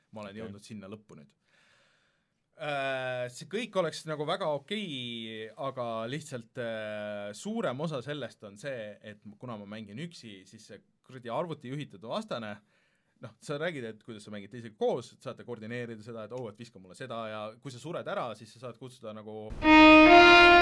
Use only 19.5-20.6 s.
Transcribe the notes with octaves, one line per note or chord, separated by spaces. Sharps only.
D#4
F4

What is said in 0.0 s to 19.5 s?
ma olen okay. jõudnud sinna lõppu nüüd Äh, see kõik oleks nagu väga okei okay,, aga lihtsalt äh, suurem osa sellest on see, et kuna ma mängin üksi, siis see kuradi arvuti juhitud vastane noh, sa räägid, et kuidas sa mängid teisega koos, et saate koordineerida seda, et oo oh,, et viska mulle seda ja kui sa sured ära, siis sa saad kutsuda nagu